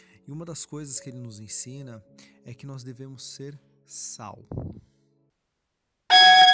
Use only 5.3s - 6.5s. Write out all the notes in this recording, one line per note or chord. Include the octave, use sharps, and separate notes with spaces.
F#5 G#6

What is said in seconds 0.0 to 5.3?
E uma das coisas que ele nos ensina é que nós devemos ser sal.